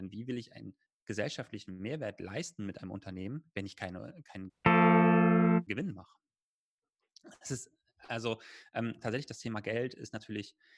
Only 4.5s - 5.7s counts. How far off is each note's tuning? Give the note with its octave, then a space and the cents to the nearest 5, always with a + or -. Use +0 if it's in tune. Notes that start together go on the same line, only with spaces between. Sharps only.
F3 +0 A3 +40 A4 +0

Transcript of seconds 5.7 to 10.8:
Gewinn mache? Es ist also ähm, tatsächlich das Thema Geld ist natürlich